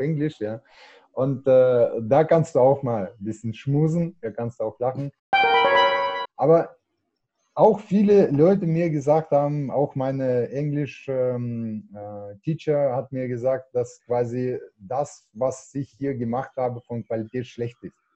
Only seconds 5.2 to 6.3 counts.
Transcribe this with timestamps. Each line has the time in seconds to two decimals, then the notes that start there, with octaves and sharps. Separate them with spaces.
5.33 G5
5.43 A#4
5.54 B5
5.65 C#5
5.75 B5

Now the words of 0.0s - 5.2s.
Englisch, ja. Und äh, da kannst du auch mal ein bisschen schmusen, da kannst du auch lachen.